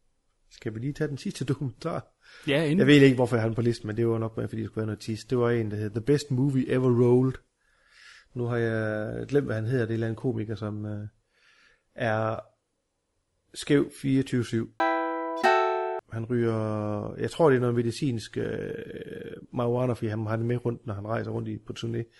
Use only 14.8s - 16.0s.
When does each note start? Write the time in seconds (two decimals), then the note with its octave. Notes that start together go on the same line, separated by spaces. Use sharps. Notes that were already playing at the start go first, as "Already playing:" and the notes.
Already playing: E4 B4 E5 G5
15.43 F#4 A4 E5 G5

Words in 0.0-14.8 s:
Skal vi lige tage den sidste dokumentar? Ja, inden. Jeg ved ikke, hvorfor jeg har den på listen, men det var nok, fordi det skulle være noget tis. Det var en, der hed The Best Movie Ever Rolled. Nu har jeg glemt, hvad han hedder. Det er en eller anden komiker, som øh, er skæv 24-7.